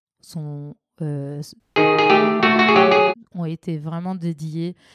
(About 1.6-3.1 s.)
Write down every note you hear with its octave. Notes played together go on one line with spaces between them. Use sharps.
D#3 G#4
G#4
A3 G4
A3 F#4
F#4
G#4
F#3 G4
G#4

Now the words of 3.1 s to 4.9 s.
ont été vraiment dédiées